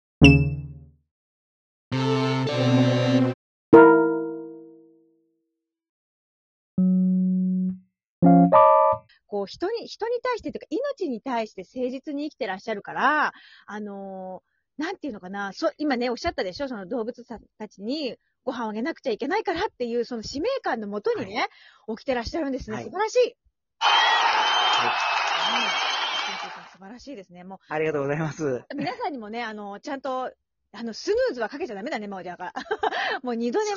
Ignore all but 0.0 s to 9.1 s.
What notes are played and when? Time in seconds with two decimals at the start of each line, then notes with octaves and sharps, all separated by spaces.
0.21 D#2 C#3 E7
1.92 C3 A4
2.47 B2 C4 A4 D5
3.73 E4 A#4
6.78 F#3
8.23 F3 C#4 F5
8.52 C#5 D#5 A5 B5 D6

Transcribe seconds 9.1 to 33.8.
こう、人に、人に対してというか、命に対して誠実に生きてらっしゃるから、あのーなんていうのかな、そ、今ね、おっしゃったでしょその動物さんたちにご飯をあげなくちゃいけないからっていう、その使命感のもとにね、起きてらっしゃるんですね。はい素晴らしい。はいうん素晴らしいですね。もありがとうございます。う、皆さんにもね、あの、ちゃんと、あの、スヌーズはかけちゃダメだね、もう、だから。もう二度寝は。